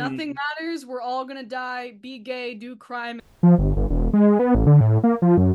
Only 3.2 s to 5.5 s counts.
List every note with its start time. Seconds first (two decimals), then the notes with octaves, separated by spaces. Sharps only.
3.43 F3
3.58 G1
3.76 G1
3.90 E1
4.13 G#3
4.39 B3
4.55 A1
4.67 D3
4.81 A2
5.04 A#3
5.22 F3
5.37 F#2